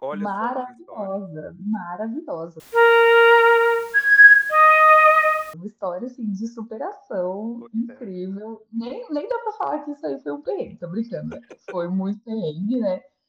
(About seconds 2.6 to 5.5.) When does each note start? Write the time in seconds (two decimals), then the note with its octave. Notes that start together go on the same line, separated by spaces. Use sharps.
2.73 A#4
3.95 G#6
4.50 D#5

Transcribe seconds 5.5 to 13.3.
Uma história assim de superação Pois é. incrível. Nem, nem dá pra falar que isso aí foi um perrengue, tô brincando. Foi muito perrengue, né?